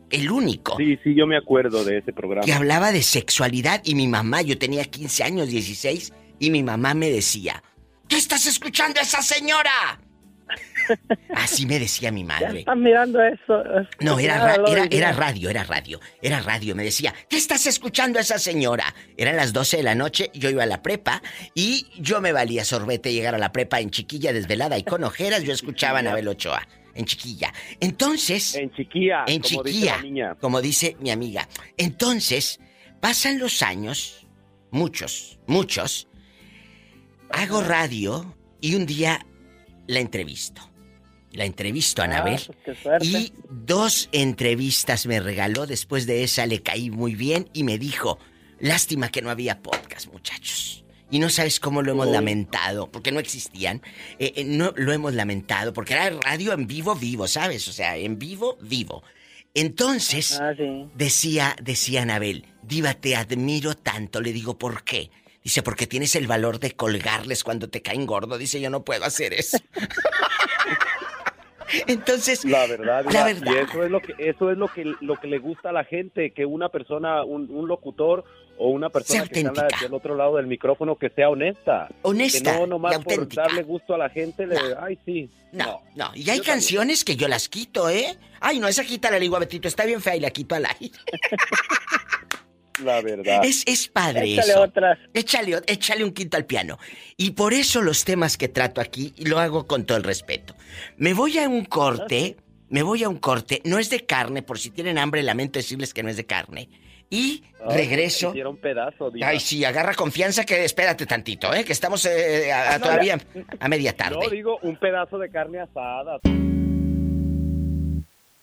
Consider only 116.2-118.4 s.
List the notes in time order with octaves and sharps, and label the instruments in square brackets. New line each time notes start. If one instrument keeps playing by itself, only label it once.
[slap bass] D#2 F#3 G#3 C#4